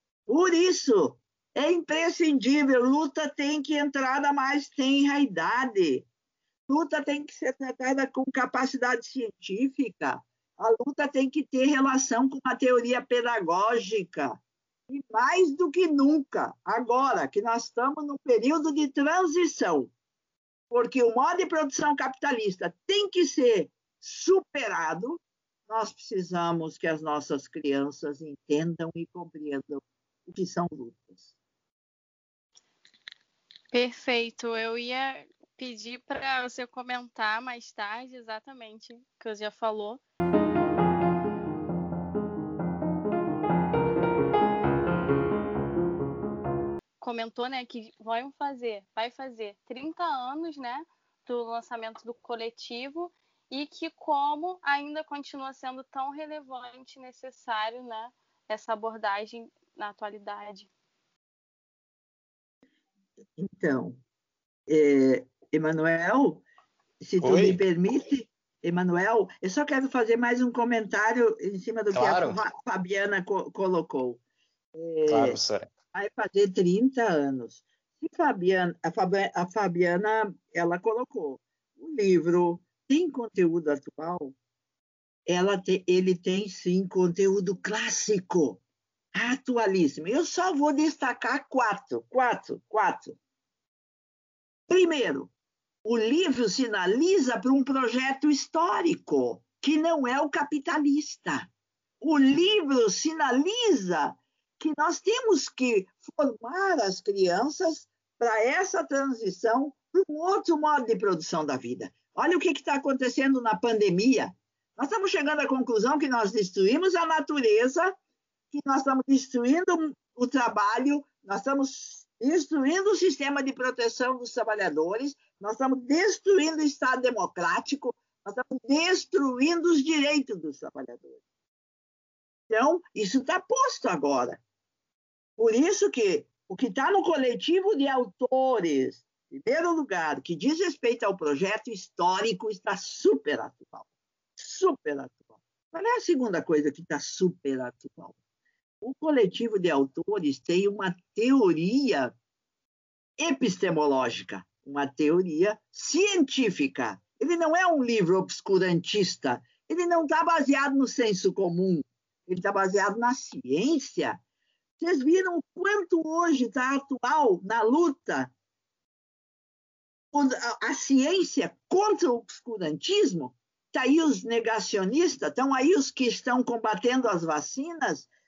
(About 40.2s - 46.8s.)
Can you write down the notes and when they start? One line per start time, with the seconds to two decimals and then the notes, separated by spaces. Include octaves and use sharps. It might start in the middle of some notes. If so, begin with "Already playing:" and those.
Already playing: F2 F4
40.33 G#3 D#4
40.55 D#3 F4
40.78 F2 G#4
41.01 F2 F4
41.24 G#3
41.46 D#3
41.69 F2
41.92 F2
42.15 G#3
42.36 D#3
42.59 F2
42.82 F2 D#4
43.05 G#3
43.12 F4
43.27 D#3
43.43 G#4
43.50 F2
43.73 C#2 A#4
43.96 F3
44.03 A#4
44.18 C#3
44.33 G#4
44.41 G#3
44.63 C#2
44.87 F3
45.08 C#3
45.31 G#3
45.55 C#2
45.76 F3
45.99 C#3
46.22 G#3
46.44 C#2 F4